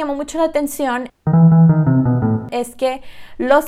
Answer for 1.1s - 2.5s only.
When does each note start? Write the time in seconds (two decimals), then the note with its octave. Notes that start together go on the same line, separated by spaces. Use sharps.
1.27 D#3
1.33 E3
1.52 E3
1.69 D#3
1.87 C3
2.05 B2
2.22 A2